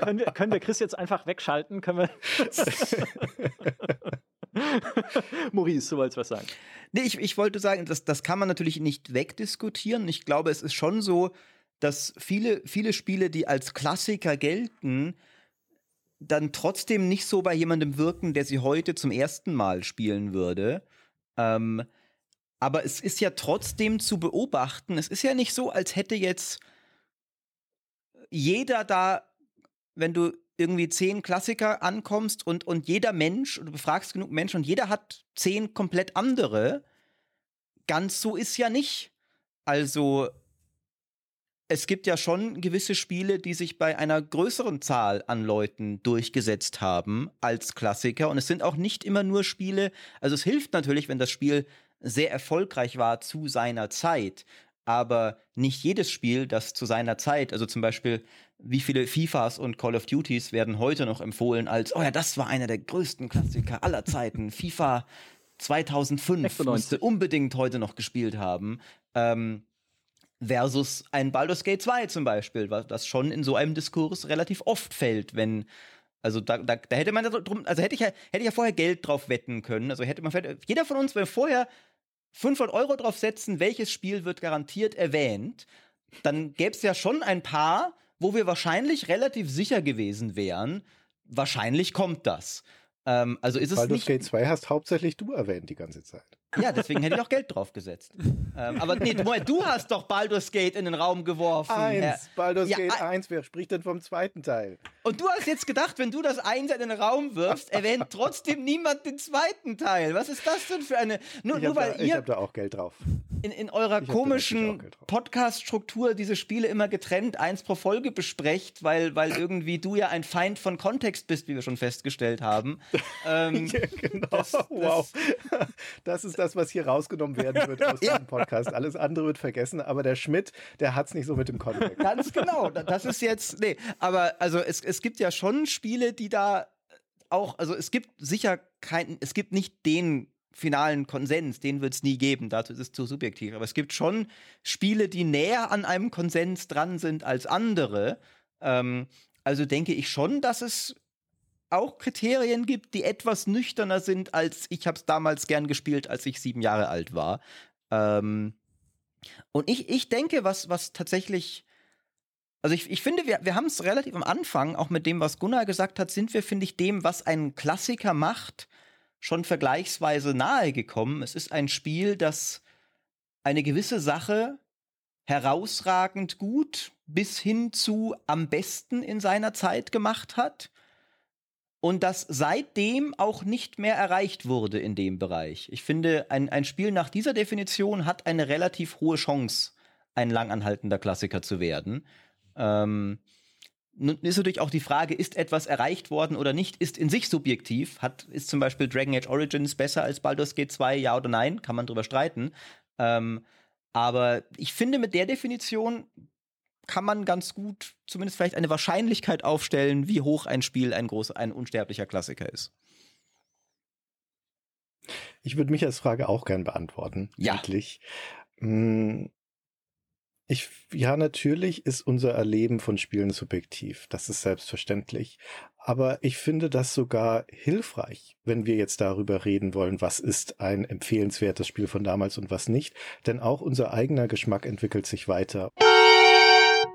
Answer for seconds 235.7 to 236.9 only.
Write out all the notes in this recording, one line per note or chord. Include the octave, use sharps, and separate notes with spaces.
F#4 A4 F#5 G5 A#5 F6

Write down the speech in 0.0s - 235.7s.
können wir, können wir Chris jetzt einfach wegschalten? Können wir. Maurice, du wolltest was sagen. Nee, ich, ich wollte sagen, das, das kann man natürlich nicht wegdiskutieren. Ich glaube, es ist schon so, dass viele, viele Spiele, die als Klassiker gelten, dann trotzdem nicht so bei jemandem wirken, der sie heute zum ersten Mal spielen würde. Ähm, aber es ist ja trotzdem zu beobachten. Es ist ja nicht so, als hätte jetzt jeder da, wenn du irgendwie zehn Klassiker ankommst und, und jeder Mensch, und du befragst genug Menschen und jeder hat zehn komplett andere. Ganz so ist ja nicht. Also, es gibt ja schon gewisse Spiele, die sich bei einer größeren Zahl an Leuten durchgesetzt haben als Klassiker. Und es sind auch nicht immer nur Spiele, also es hilft natürlich, wenn das Spiel sehr erfolgreich war zu seiner Zeit. Aber nicht jedes Spiel, das zu seiner Zeit, also zum Beispiel, wie viele FIFAs und Call of Duties werden heute noch empfohlen als, oh ja, das war einer der größten Klassiker aller Zeiten. FIFA 2005 96. musste unbedingt heute noch gespielt haben. Ähm, versus ein Baldur's Gate 2 zum Beispiel, was das schon in so einem Diskurs relativ oft fällt, wenn also da, da, da hätte man da drum, also hätte ich ja, hätte ich ja vorher Geld drauf wetten können. Also hätte man jeder von uns, wenn wir vorher 500 Euro drauf setzen, welches Spiel wird garantiert erwähnt, dann gäbe es ja schon ein paar, wo wir wahrscheinlich relativ sicher gewesen wären. Wahrscheinlich kommt das. Ähm, also ist es Baldur's nicht. Gate 2 hast hauptsächlich du erwähnt die ganze Zeit. Ja, deswegen hätte ich auch Geld drauf gesetzt. ähm, aber nee, Moment, du hast doch Baldur's Gate in den Raum geworfen. Herr- Eins, Baldur's Ja, Gate ein- 1, wer spricht denn vom zweiten Teil? Und du hast jetzt gedacht, wenn du das Eins in den Raum wirfst, erwähnt trotzdem niemand den zweiten Teil. Was ist das denn für eine. Nur, Ich nur weil da, ich ihr hab da auch Geld drauf. in, in eurer Ich komischen. Podcast-Struktur diese Spiele immer getrennt eins pro Folge besprecht, weil, weil irgendwie du ja ein Feind von Kontext bist, wie wir schon festgestellt haben. ähm, Ja, genau. Das- das- wow. Das ist das, was hier rausgenommen werden wird aus diesem Podcast. Alles andere wird vergessen, aber der Schmidt, der hat's nicht so mit dem Kontext. Ganz genau. Da- Das ist jetzt, nee, aber also es, es gibt ja schon Spiele, die da auch, also es gibt sicher keinen, es gibt nicht den finalen Konsens, den wird es nie geben, dazu ist es zu subjektiv. Aber es gibt schon Spiele, die näher an einem Konsens dran sind als andere. Ähm, also denke ich schon, dass es auch Kriterien gibt, die etwas nüchterner sind, als ich habe es damals gern gespielt, als ich sieben Jahre alt war. Ähm, und ich, ich denke, was, was tatsächlich Also ich, ich finde, wir, wir haben es relativ am Anfang, auch mit dem, was Gunnar gesagt hat, sind wir, finde ich, dem, was ein Klassiker macht, schon vergleichsweise nahe gekommen. Es ist ein Spiel, das eine gewisse Sache herausragend gut bis hin zu am besten in seiner Zeit gemacht hat und das seitdem auch nicht mehr erreicht wurde in dem Bereich. Ich finde, ein, ein Spiel nach dieser Definition hat eine relativ hohe Chance, ein langanhaltender Klassiker zu werden. Ähm, nun ist natürlich auch die Frage, ist etwas erreicht worden oder nicht, ist in sich subjektiv. Hat, ist zum Beispiel Dragon Age Origins besser als Baldur's Gate 2, ja oder nein? Kann man drüber streiten. Ähm, aber ich finde, mit der Definition kann man ganz gut zumindest vielleicht eine Wahrscheinlichkeit aufstellen, wie hoch ein Spiel ein groß, ein unsterblicher Klassiker ist. Ich würde mich als Frage auch gern beantworten. Ja. Endlich. Hm, ich, ja, natürlich ist unser Erleben von Spielen subjektiv. Das ist selbstverständlich. Aber ich finde das sogar hilfreich, wenn wir jetzt darüber reden wollen, was ist ein empfehlenswertes Spiel von damals und was nicht. Denn auch unser eigener Geschmack entwickelt sich weiter.